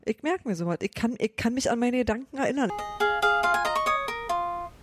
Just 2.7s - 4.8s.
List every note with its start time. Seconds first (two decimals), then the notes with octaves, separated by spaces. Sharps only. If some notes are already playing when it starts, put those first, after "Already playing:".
Already playing: G#4
2.79 D#5
3.00 G#4 F5
3.22 G#4 F5
3.43 F4 F5
3.54 G#5
3.65 D#5 A#5
3.75 C#6
3.86 C#5 D#6
4.08 A#4
4.29 F4